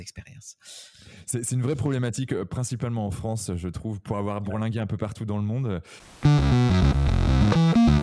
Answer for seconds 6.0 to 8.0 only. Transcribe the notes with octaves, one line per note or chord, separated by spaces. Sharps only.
D3
C#2
B2
F#2
C#2
C#2
F1
C2
G#2
E3
A#3
D2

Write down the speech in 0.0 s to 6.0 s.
d'expérience. C'est une vraie problématique, euh, principalement en France, je trouve, pour avoir bourlingué un peu partout dans le monde,